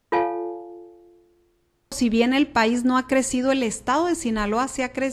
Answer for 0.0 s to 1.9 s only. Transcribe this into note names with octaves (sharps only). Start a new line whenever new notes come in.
F4 A4 C#5 F5 G#5 A5